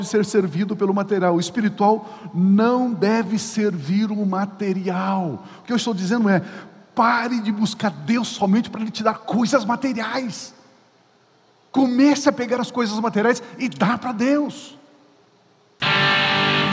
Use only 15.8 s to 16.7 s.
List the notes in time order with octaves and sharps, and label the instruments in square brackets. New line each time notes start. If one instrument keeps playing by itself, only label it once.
[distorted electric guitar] D3 G3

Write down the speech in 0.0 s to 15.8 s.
ser servido pelo material. O espiritual não deve servir o material. O que eu estou dizendo é: Pare de buscar Deus somente para Ele te dar coisas materiais. Comece a pegar as coisas materiais e dar para Deus.